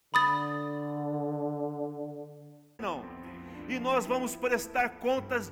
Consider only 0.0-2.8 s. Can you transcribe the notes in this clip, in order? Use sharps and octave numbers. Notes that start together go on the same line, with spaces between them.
D3 B5 D#6 A6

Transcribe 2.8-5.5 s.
não? E nós vamos prestar contas